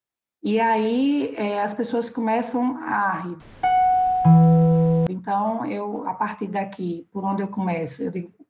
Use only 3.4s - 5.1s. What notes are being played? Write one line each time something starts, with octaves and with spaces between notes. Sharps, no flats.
F#5
E3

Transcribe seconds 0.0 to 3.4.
E aí é, as pessoas começam a rir.